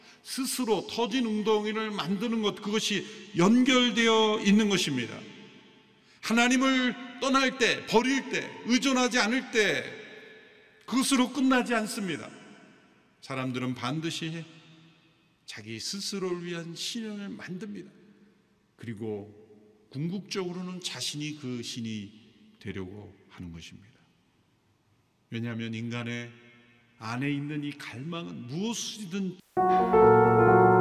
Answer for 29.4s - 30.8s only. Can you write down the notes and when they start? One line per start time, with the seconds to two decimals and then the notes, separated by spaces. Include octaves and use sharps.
29.57 F#3 F#4
29.80 A#3 F#4
29.93 A4
30.02 A#2 A#4
30.25 A#2 A4
30.38 F4
30.46 F#3 F#4